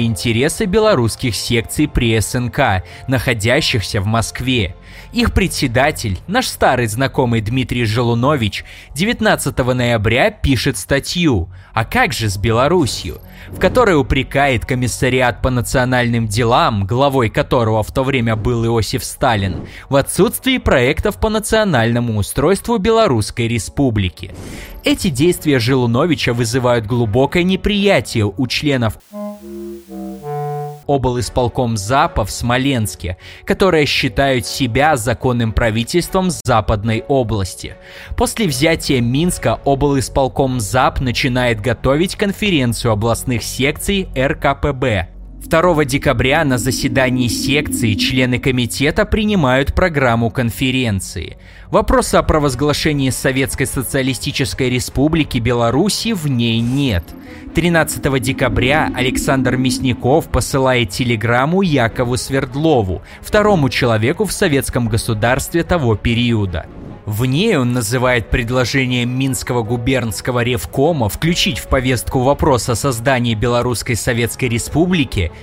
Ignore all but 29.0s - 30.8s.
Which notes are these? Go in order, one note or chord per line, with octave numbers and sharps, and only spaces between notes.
G#3
C#2
C2
D3